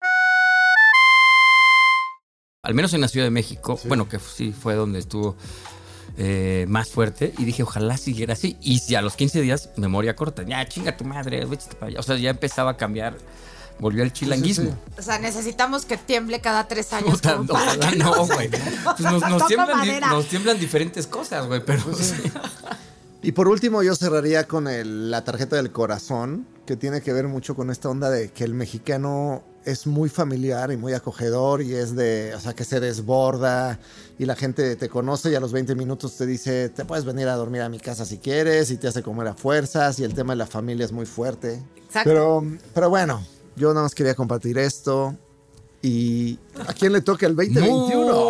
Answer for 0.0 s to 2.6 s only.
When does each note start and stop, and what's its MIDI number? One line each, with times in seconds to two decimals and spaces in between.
0.03 0.76 78
0.76 0.90 81
0.94 2.11 84